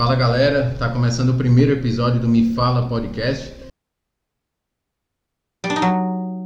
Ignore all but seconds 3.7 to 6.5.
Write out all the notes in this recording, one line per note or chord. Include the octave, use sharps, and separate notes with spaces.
G3
D4
D#4
F#3